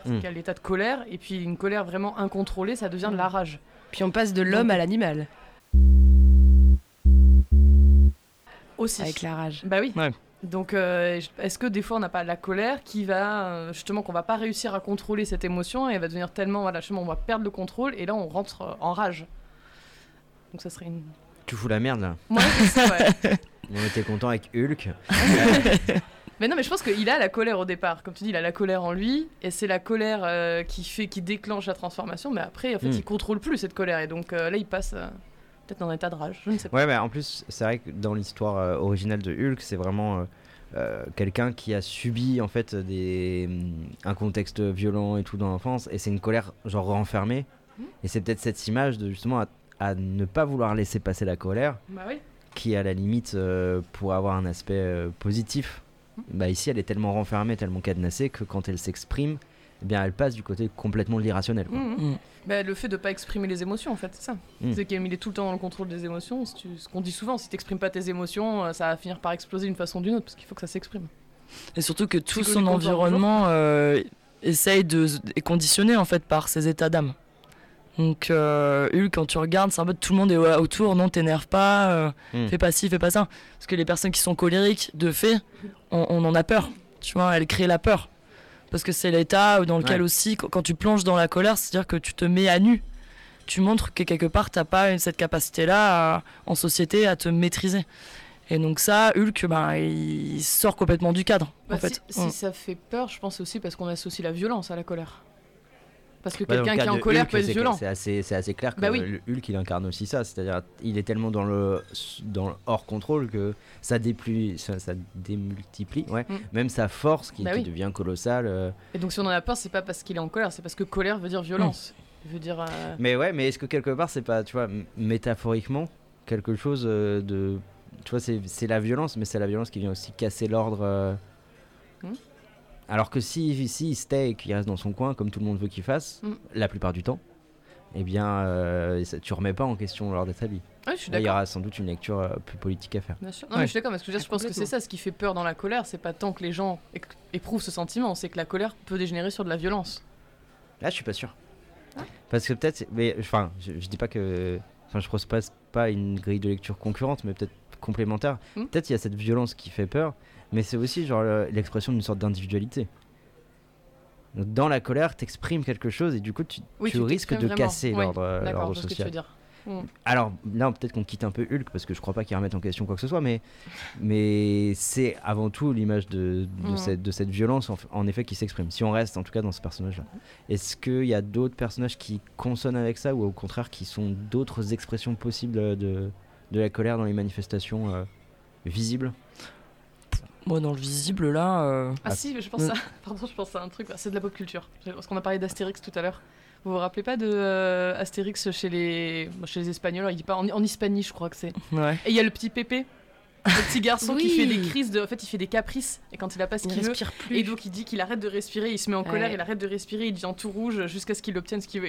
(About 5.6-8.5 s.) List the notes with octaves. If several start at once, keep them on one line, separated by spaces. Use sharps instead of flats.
C2
C2
C#2